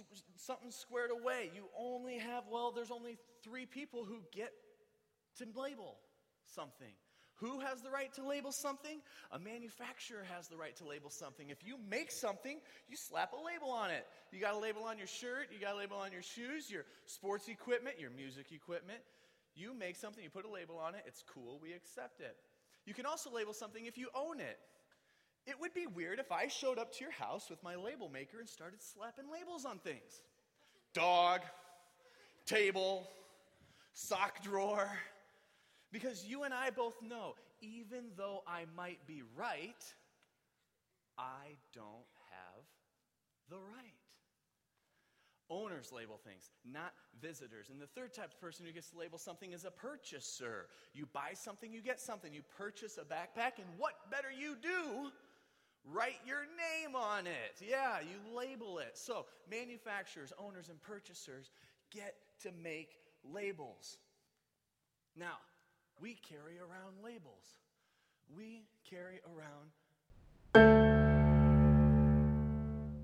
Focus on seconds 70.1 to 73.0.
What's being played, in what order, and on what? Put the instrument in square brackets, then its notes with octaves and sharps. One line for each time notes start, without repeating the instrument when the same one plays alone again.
[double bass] D2 [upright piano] A3 A4 G6